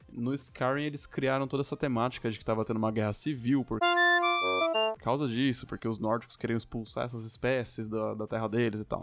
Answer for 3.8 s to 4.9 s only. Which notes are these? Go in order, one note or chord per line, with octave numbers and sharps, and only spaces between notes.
F4 F5
A6
D6
F#2
E4
A3 F7